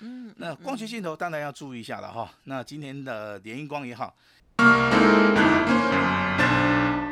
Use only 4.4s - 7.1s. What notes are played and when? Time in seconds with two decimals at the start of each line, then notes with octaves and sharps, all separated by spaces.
4.59 C2 A#3 C#6 F6
4.91 G#3 A#3 C4 D#4 E4 A4
5.35 G1 F2 D#4 E4 F#6 G6
5.67 A#3 C#4 C5
5.91 G1 F#2
6.38 B1 D4 C5 A6 E7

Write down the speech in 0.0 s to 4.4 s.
嗯。那光学镜头当然要注意一下了哈。那今天的联英光也好，